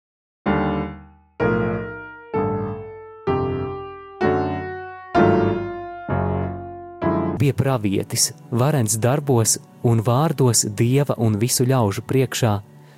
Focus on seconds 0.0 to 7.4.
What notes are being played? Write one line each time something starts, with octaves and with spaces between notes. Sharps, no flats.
D#2 D3 G3
B1 A2 F3 A#4
A1 G2 D3 A4
G1 F2 C3 G4
F#2 D3 F#3 A3 F#4
G#1 G2 D#3 F#3 A3 F4
F#1 F#2 C#3
F#2 D3 F3 G#3 E4